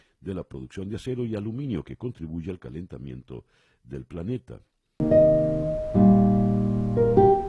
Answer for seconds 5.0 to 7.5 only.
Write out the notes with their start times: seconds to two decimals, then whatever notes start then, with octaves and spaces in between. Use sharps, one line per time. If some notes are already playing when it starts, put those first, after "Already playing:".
Already playing: C3 D#3 A#3 D#4
5.11 D#5
5.94 A#2 G3 D#4
6.97 A#4
7.17 G4